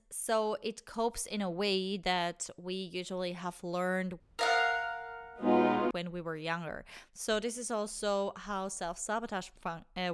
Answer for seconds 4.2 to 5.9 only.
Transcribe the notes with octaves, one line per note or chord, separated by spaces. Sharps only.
A#4 F5 F#5
B2 F#3 G#3 B3 D#4 F4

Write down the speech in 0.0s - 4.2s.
so it copes in a way that we usually have learned